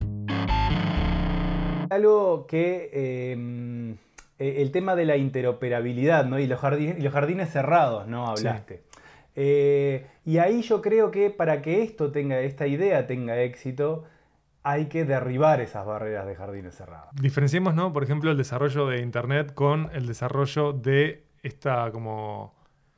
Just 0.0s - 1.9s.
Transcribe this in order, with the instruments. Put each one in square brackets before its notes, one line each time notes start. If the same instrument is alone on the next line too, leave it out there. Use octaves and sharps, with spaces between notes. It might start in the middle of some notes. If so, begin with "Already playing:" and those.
[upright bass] G#2
[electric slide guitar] F3 C#4
[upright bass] G#1 [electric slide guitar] F#3 A5
[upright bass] G#2 D#3 [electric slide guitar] D3 F3
[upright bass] D1 A3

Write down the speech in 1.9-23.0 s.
algo que em, eh, el tema de la interoperabilidad ¿no? y, los jardines, y los jardines cerrados, ¿no? Hablaste. Eh, y ahí yo creo que para que esto tenga, esta idea tenga éxito, hay que derribar esas barreras de jardines cerrados. Diferenciemos, ¿no? Por ejemplo, el desarrollo de Internet con el desarrollo de esta como